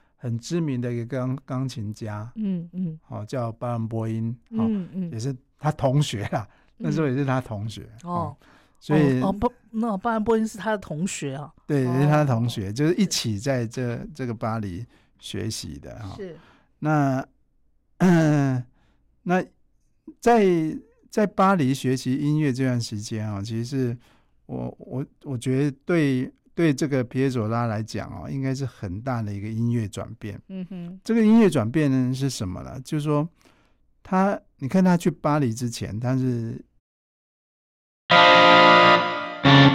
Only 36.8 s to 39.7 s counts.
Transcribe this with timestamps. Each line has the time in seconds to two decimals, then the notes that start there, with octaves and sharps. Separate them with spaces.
38.11 F3 D4 D#5 F5 B5
39.45 F2 C#3 D4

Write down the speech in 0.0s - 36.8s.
很知名的一个钢钢琴家，嗯嗯。哦，叫巴伦波音，哦，嗯。嗯也是他同学啦，那时候也是他同学哦，所以哦哦不，那巴兰波音是他的同学啊，对，哦。也是他的同学，就是一起在这这个巴黎学习的哈。是。那嗯，那在在巴黎学习音乐这段时间啊，其实是我我我觉得对对这个皮耶佐拉来讲哦，应该是很大的一个音乐转变。嗯哼这个音乐转变呢是什么呢？就是说他，你看他去巴黎之前，他是